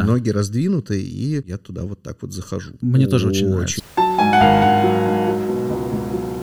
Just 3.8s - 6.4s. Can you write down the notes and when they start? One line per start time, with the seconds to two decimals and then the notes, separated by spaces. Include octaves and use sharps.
3.97 F#3 A5
4.18 G#2 G#5
4.33 F#5
4.41 G#1 F5
4.62 G#1 F#5
4.84 F#3
5.06 G#2
5.28 F#3
5.49 B2
5.70 C#2
5.92 C#2
6.13 F#3